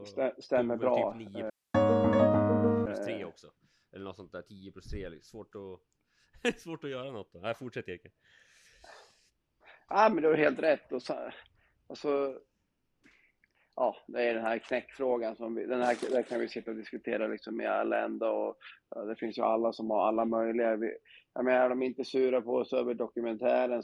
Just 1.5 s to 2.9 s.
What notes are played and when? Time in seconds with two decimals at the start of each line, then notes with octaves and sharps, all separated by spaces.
1.74 G#2 C#5
1.89 A#3
2.04 G#2
2.13 C#5
2.19 G#2 D#5
2.34 G#2
2.49 A#3
2.63 A#3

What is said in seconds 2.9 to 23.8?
plus 3 Eh, också. Eller något sånt där, 10 plus 3. Liksom. Svårt att... Svårt att göra något då. Nej, fortsätt Erik. Ja, men du har helt rätt. Och så, alltså, ja, det är den här knäckfrågan som vi, den här där kan vi sitta och diskutera liksom i all ända och ja, det finns ju alla som har alla möjliga. Vi, jag menar, är de inte sura på oss över dokumentären